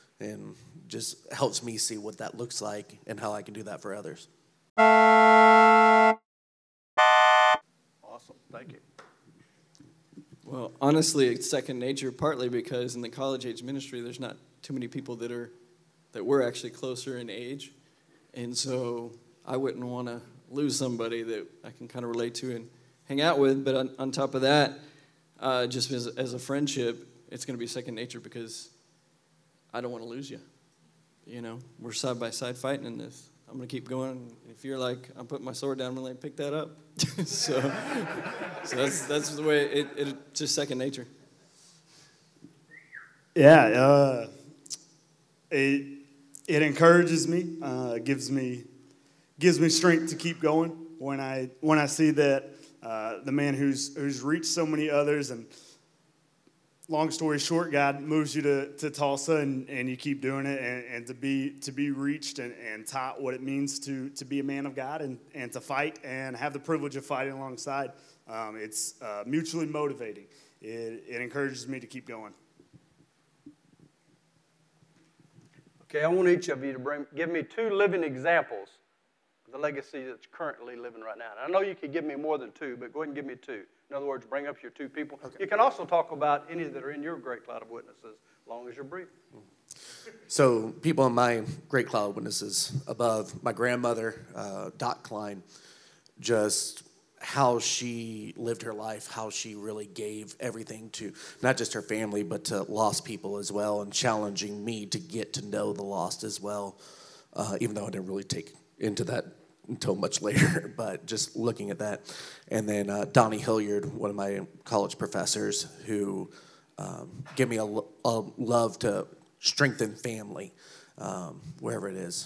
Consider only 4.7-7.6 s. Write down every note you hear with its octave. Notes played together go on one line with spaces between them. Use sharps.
A3 E5 F5
D#5 F#5 A5 C6 D6